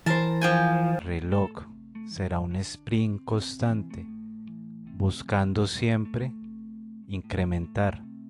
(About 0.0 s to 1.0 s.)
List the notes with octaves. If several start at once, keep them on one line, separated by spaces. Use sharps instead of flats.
E3 A#4 C5 A5
F3 G5 G#5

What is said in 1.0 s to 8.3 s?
reloj, será un sprint constante, buscando siempre incrementar